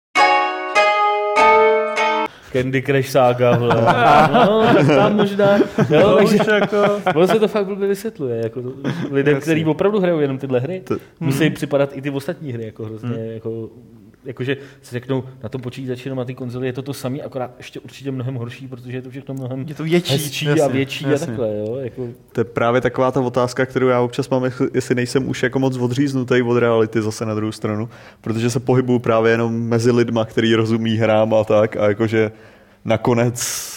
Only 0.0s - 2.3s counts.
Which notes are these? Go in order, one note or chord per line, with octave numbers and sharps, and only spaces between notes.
D#4 F#4 C#5 G#5
G#4 D#5 G#5
A3 D#4 A4 D#5
A3 D#4 A4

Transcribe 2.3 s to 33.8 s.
Candy Crush Saga, vole. No, tak tam možná, jo, To takže jako... ono se to fakt blbě vysvětluje, jako to, lidem, kteří opravdu hrajou jenom tyhle hry, To- musí připadat i ty ostatní hry, jako hrozně, jako jakože si řeknou na tom počítači nebo na ty konzoli je to to samé, akorát ještě určitě mnohem horší, protože je to všechno mnohem Je to větší. hezčí a jasně, větší jasně. a takhle, jo, jako, To je právě taková ta otázka, kterou já občas mám, jestli- nejsem už jako moc odříznutý od reality zase na druhou stranu, protože se pohybuju právě jenom mezi lidma, který rozumí hrám a tak a jakože nakonec,